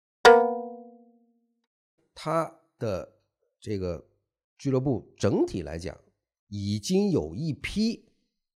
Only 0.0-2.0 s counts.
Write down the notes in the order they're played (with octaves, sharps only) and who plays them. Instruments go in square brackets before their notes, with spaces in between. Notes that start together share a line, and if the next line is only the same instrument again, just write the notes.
[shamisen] A#3 B3